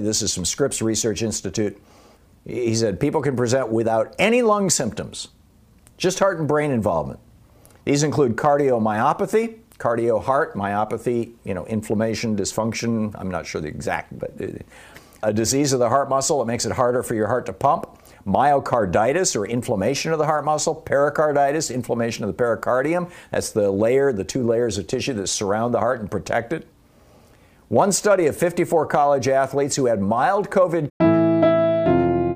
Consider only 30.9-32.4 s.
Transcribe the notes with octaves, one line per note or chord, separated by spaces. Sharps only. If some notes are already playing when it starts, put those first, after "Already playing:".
A2 E3 E4
E4
F2 C3 E3 F4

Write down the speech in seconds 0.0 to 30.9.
this is from Scripps Research Institute. He said people can present without any lung symptoms, just heart and brain involvement. These include cardiomyopathy, cardio heart, myopathy, you know, inflammation, dysfunction, I'm not sure the exact, but uh, a disease of the heart muscle that makes it harder for your heart to pump, myocarditis or inflammation of the heart muscle, pericarditis, inflammation of the pericardium. That's the layer, the two layers of tissue that surround the heart and protect it. One study of 54 college athletes who had mild COVID